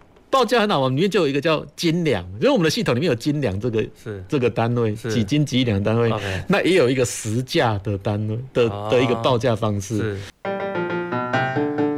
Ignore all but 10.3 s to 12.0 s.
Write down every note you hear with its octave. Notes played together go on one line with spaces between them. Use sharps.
G3
G3
F3
F3
B2
C3
D3
D3